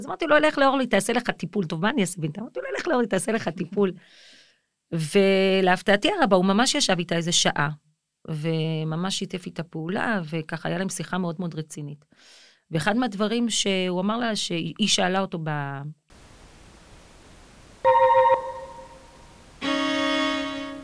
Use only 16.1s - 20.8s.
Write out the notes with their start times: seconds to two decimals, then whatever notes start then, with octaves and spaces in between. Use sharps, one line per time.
17.85 C5 A#5
19.61 C#4 D#4 C#5